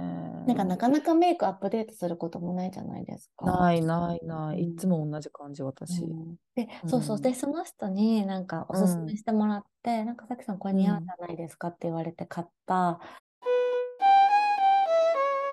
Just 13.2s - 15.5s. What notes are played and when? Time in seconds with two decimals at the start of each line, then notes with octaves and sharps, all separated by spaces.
13.44 B4
14.02 G5
14.30 G#5
14.60 G5
14.88 E5
15.17 C#5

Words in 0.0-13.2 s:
なんかなね。かなかメイクアップデートすることもないじゃないですか。ないないない。いつうん。も同じ感じ、私。うん、で、そうそう。うん。で、その人になんかおうすすめん。してもらって、なんかさきさんこれ似合うんじうん。ゃないですかって言われて買った、